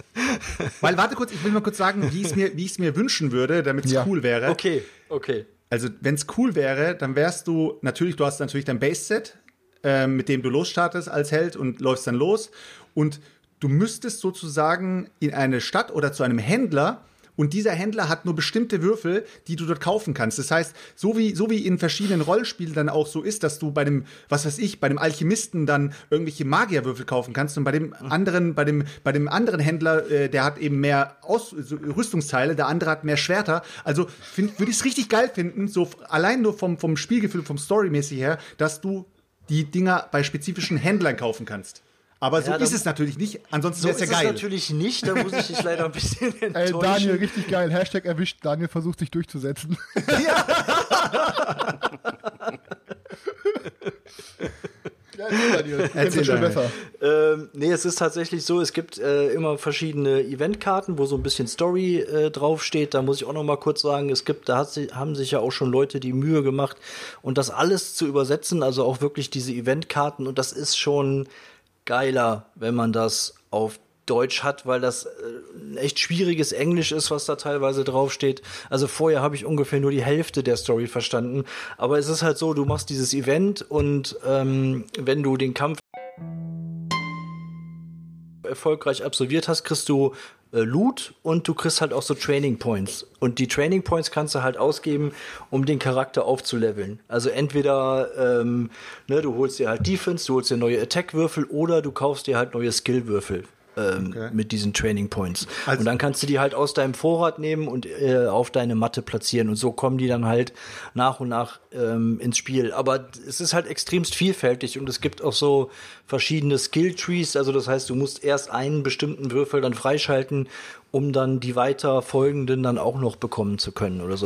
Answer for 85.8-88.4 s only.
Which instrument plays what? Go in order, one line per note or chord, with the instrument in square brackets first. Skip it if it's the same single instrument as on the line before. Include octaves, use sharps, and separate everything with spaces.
[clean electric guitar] C5 F#5
E2 E3
[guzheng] C6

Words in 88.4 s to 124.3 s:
erfolgreich absolviert hast, kriegst du äh, Loot und du kriegst halt auch so Training Points. Und die Training Points kannst du halt ausgeben, um den Charakter aufzuleveln. Also entweder ähm, ne, du holst dir halt Defense, du holst dir neue Attack-Würfel oder du kaufst dir halt neue Skill-Würfel ähm, Okay. mit diesen Training Points. Also- und dann kannst du die halt aus deinem Vorrat nehmen und äh, auf deine Matte platzieren. Und so kommen die dann halt nach und nach ähm, ins Spiel. Aber es ist halt extremst vielfältig und es gibt auch so verschiedene Skill Trees. Also das heißt, du musst erst einen bestimmten Würfel dann freischalten, um dann die weiter folgenden dann auch noch bekommen zu können oder so.